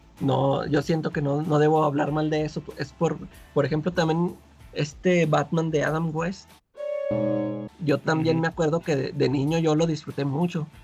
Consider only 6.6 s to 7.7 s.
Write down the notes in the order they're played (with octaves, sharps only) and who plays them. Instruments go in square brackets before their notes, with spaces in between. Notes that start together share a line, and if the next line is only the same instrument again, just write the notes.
[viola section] C#5 [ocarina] D5
[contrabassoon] G#2 [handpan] B2 D#4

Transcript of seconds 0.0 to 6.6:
no, yo siento que no, no debo hablar mal de eso. Es por, por ejemplo, también este Batman de Adam West.